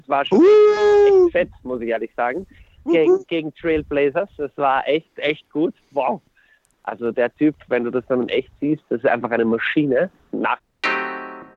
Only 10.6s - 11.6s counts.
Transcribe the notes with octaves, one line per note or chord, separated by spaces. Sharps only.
F#3 A3 C4 D#4 G4